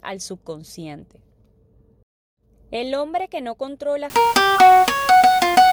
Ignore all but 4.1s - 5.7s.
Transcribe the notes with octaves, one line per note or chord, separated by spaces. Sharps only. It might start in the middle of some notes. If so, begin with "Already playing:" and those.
A#4
G4
F#4
C#5
F#5
F#5
F4
F#5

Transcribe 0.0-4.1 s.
al subconsciente. El hombre que no controla